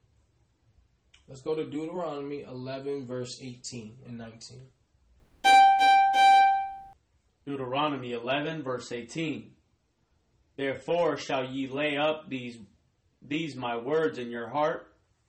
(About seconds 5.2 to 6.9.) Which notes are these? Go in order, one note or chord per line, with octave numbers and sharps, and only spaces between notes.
G5
G5
G5